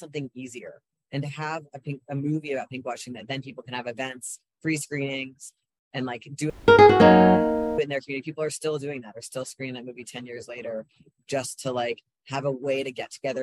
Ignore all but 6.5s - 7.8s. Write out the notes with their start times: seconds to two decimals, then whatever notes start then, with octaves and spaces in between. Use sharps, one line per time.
6.68 A#4
6.79 G#4
6.89 F#4
7.00 F#2 F#3 A#3 D#4